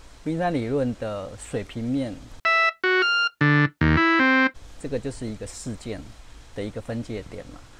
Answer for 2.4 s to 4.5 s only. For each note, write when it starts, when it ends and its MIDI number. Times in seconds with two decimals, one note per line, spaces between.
2.45 2.69 76
2.84 3.02 66
3.02 3.27 89
3.41 3.65 50
3.81 3.97 39
3.97 4.19 64
4.19 4.47 60